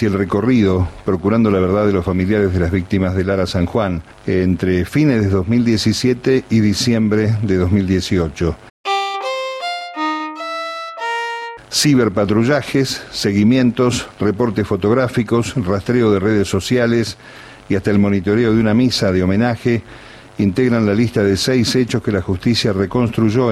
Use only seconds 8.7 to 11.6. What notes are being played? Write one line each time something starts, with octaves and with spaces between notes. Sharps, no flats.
G4
C5
F5
D#4
E5
A#4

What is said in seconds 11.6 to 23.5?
Ciberpatrullajes, seguimientos, reportes fotográficos, rastreo de redes sociales y hasta el monitoreo de una misa de homenaje integran la lista de seis hechos que la justicia reconstruyó